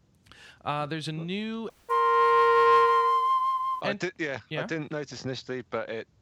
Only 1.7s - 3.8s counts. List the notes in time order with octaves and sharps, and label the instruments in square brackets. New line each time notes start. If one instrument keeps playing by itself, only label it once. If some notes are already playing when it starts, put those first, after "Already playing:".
[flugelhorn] A#4 [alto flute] C6